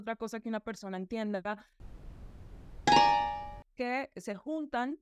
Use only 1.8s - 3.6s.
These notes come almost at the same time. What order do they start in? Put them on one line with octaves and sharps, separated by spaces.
G#5 A#5 D5